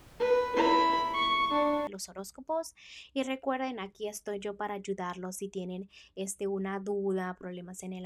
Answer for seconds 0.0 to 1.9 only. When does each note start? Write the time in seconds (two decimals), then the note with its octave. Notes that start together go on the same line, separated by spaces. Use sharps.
0.20 B4
0.56 E4 B5
1.14 C#6
1.50 D4